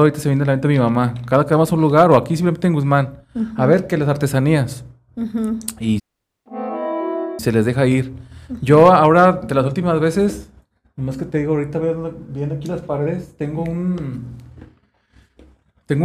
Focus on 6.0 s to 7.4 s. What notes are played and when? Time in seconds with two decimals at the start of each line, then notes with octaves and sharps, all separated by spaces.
6.48 A3 B3 C4
6.69 E4 D#5
6.99 F#4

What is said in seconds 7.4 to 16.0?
se les deja ir. Yo ahora, de las últimas veces, Nomás que te digo, ahorita viendo, viendo aquí las paredes, tengo un. Tengo